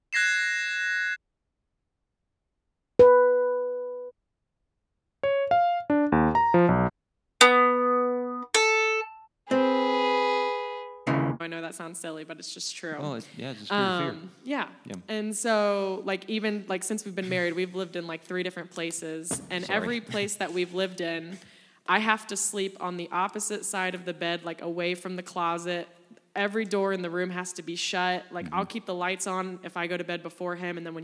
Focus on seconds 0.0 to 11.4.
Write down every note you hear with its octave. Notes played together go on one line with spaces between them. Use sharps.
F#6 G#6 A#6 C7 E7
B4
C#5
F5
D4
D#2
A#5
F3
B1
B3
A4
C4 G#4 B4
D#2 C#3 E3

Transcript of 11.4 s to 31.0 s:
I know that sounds silly, but it's just true. oh it's, yeah it's a spirit of fear Um, yeah. Yeah. And so, like, even like since we've been married, we've lived in like three different places, and Sorry. every place that we've lived in, I have to sleep on the opposite side of the bed, like away from the closet. Every door in the room has to be shut. Like, Mm-hmm. I'll keep the lights on if I go to bed before him, and then when